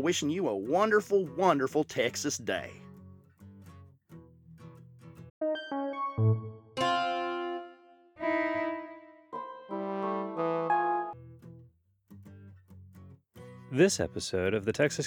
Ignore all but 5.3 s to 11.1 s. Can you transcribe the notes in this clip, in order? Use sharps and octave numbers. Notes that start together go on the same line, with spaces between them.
D#4
G6
C#4
C#6
A2
C4 F4
D#4 E4
C5 B5 C6
G3 E4
A3
E3 D#6
F4 G#5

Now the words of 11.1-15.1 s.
This episode of the Texas